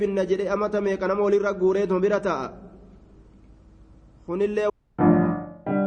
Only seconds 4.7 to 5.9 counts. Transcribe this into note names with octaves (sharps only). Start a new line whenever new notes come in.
A1 G2 D3 F3
D3 G3